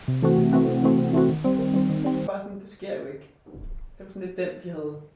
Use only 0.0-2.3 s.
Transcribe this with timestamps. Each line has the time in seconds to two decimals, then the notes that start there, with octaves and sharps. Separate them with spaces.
0.08 C3
0.23 E3 A3 C4 F#4
0.37 C3
0.53 E3 A3 C4 F#4
0.68 C3
0.83 E3 A3 C4 F#4
0.99 C3
1.13 E3 A3 C4 F#4
1.29 D#3
1.44 G3 C4
1.58 D#3
1.74 G3 C4
1.89 D#3
2.04 G3 C4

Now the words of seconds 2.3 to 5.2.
bare sådan, det sker jo ikke. Det var sådan lidt den, de havde